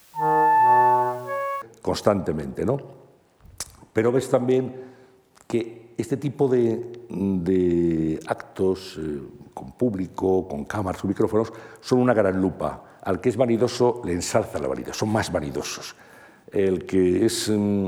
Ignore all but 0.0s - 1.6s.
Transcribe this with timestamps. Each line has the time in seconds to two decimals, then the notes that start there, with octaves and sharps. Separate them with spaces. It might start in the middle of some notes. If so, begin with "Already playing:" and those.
0.16 D#3 A5
0.56 B2
1.26 C#5